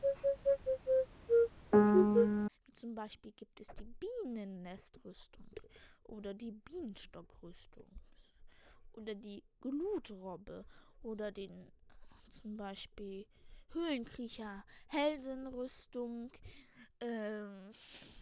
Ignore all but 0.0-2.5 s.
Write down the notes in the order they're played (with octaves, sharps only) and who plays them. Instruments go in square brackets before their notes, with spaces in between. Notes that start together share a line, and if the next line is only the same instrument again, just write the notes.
[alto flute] C#5
C#5
C#5
C5
C5
A#4
[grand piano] G#3 [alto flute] G#4
[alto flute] F#4
A#4